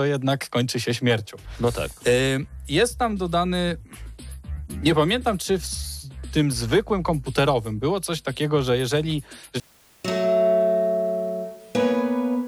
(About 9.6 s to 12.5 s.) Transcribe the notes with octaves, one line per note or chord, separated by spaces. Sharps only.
F#3 A3
A#3 B3 B4 C#5 G#5